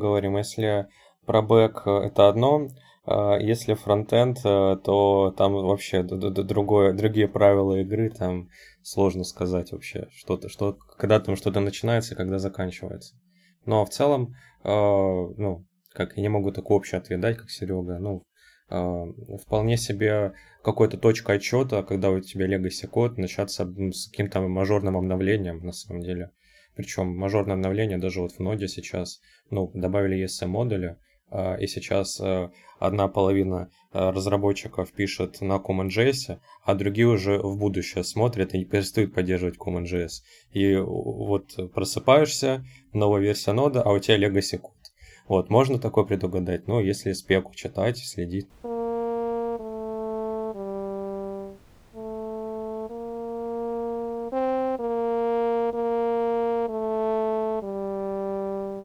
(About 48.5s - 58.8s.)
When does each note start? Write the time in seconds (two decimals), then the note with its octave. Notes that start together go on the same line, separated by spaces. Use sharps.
48.65 A#3
49.60 A3
50.55 G3
51.96 A3
52.90 A#3
54.32 C4
54.79 A#3
55.74 A#3
56.69 A3
57.63 G3